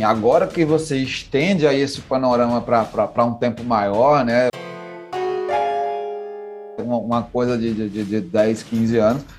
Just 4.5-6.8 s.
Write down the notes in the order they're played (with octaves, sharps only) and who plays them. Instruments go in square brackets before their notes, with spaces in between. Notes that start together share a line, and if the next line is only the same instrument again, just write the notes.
[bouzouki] F3 A3 B3
[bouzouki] G3 G#3 G#4 [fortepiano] F#4
[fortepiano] D5 F5 G#5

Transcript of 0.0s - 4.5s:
Agora que você estende aí esse panorama para um tempo maior, né?